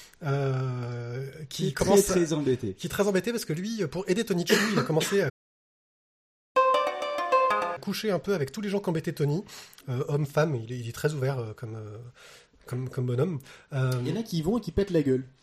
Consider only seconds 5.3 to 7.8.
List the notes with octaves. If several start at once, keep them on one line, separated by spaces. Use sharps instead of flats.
C5
D5
F#4
D5
F4
C5
G#3
F3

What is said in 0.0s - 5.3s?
euh, qui Qui est commence très embêté. qui est très embêté parce que lui, pour aider Tony Chu, il a commencé à